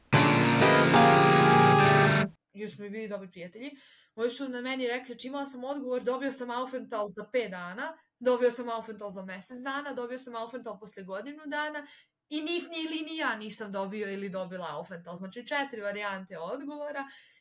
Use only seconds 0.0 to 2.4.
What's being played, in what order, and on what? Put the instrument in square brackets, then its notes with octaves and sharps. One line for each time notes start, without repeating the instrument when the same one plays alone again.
[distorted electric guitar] D2 C#4 [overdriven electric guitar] A#2 D4 [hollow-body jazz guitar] D3 F#3 G#3
[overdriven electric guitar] F3 A#3 [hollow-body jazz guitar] A3 G4 [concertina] B4 D#5
[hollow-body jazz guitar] A#2 F5 [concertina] G4 G#4 G#5
[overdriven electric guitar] G3 A3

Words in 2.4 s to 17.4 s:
još smo bili dobri prijatelji, moji su na meni rekli, či imala sam odgovor, dobio sam Aufenthal za 5 dana, dobio sam Aufenthal za mesec dana, dobio sam Aufenthal posle godinu dana i nis ni ili ni ja nisam dobio ili dobila Aufenthal. Znači četiri varijante odgovora